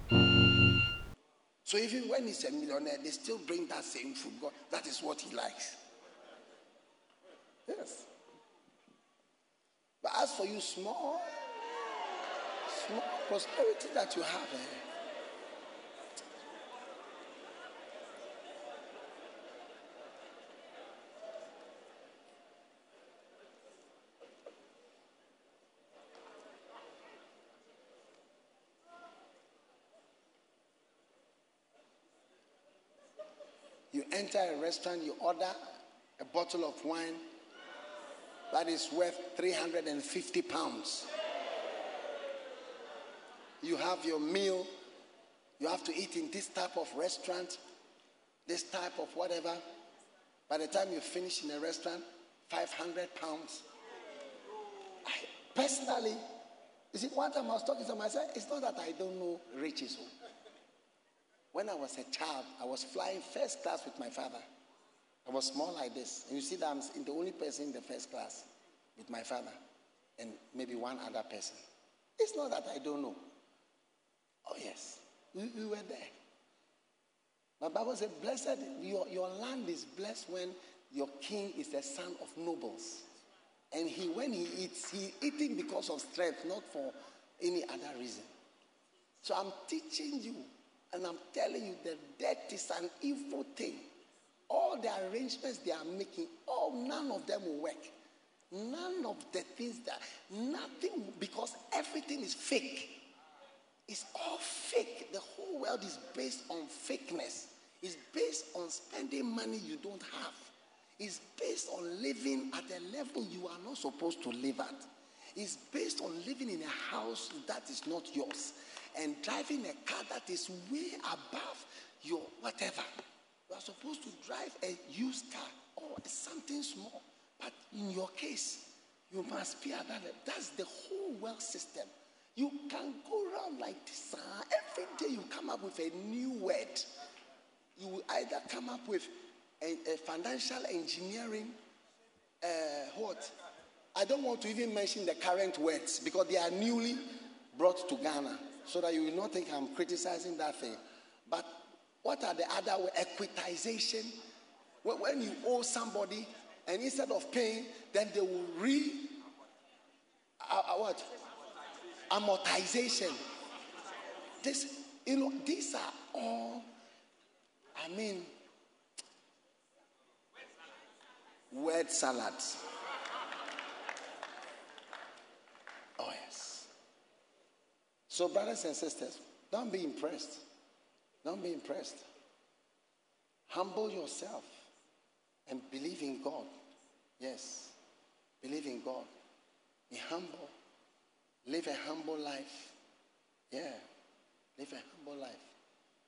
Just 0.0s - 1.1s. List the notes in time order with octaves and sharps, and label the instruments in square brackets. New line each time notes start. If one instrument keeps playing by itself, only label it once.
[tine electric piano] F#2 A#2 [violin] F6